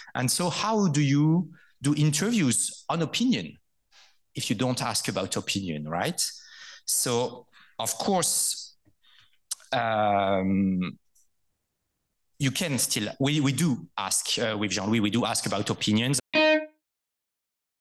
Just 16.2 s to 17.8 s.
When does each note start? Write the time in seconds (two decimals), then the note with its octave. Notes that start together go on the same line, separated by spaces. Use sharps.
16.35 D#4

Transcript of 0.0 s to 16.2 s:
And so, how do you do interviews on opinion if you don't ask about opinion, right? So, of course, um, you can still we, we do ask uh, with Jean-Louis we do ask about opinions